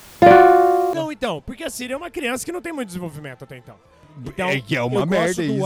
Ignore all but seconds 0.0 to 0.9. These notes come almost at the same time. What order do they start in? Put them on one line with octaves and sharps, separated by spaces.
F4 D5 F#4